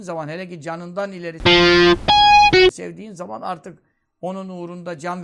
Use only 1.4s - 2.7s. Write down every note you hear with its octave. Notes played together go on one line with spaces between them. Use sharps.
F3
G#5
F#4